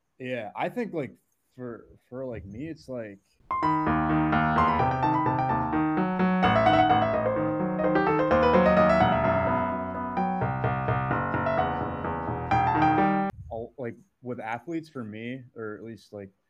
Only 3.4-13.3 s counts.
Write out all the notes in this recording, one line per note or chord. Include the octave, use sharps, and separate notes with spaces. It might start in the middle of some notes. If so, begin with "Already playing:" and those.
C6
D#3 B5
D#2
D#3
D#2
E2 C6
B5
C3 G5
G5
D#3 A5
B5
C3 A5
G5
D#2 A5
D#3
F#3
F#3
A1 F#5
E5
D#3 F#5
E5
F#5
A1 F#5
E5
A1 D#5
C5
D#3
F#3
D#5
D#3 C5
G4
D#3 A4
C5
D#2 C5
B4
F#3 C5
D#5
D#2 D#5
E5
E1 F#5
E5
F#2 E5
B3
F#2
B3
F#3 G5
C2
C2
C2
F#1
F#1
E5
E2 F#5
F#1
E2
E1
E1 G5
A5
D#3
G5
G3